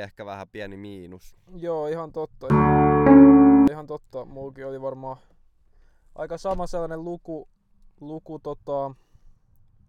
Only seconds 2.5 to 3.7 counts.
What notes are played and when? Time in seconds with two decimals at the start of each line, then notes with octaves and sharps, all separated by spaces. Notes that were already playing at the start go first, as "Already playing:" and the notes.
Already playing: D2 D3 F#3 D4
3.06 C#4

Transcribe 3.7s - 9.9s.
ihan totta. Muukin oli varmaan aika sama sellainen luku, luku tota,